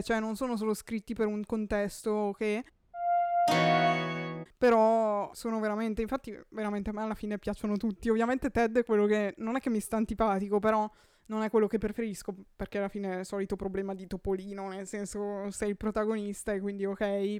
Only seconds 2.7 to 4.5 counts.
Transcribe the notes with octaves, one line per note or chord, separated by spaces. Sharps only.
F5
E3 B3 D#4 F#4 C#5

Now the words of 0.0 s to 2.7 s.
cioè non sono solo scritti per un contesto, ok?